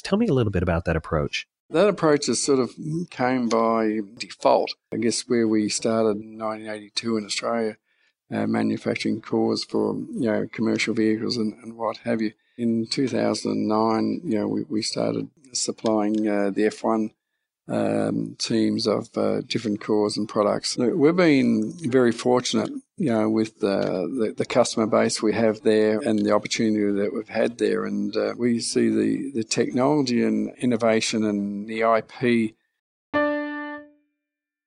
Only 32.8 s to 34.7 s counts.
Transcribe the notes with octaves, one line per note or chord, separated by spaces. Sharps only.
D4 D5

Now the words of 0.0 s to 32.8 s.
Tell me a little bit about that approach. That approach has sort of came by default. I guess where we started in 1982 in Australia, uh, manufacturing cores for you know commercial vehicles and, and what have you. In 2009, you know, we, we started supplying uh, the F1 um, teams of uh, different cores and products. We've been very fortunate, you know, with the, the customer base we have there and the opportunity that we've had there. And uh, we see the, the technology and innovation and the IP